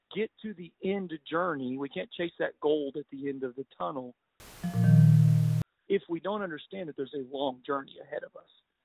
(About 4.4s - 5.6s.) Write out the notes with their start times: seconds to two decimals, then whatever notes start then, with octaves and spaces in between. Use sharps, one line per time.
4.64 F3
4.74 A#2
4.84 D#3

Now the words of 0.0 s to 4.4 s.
get to the end journey. We can't chase that gold at the end of the tunnel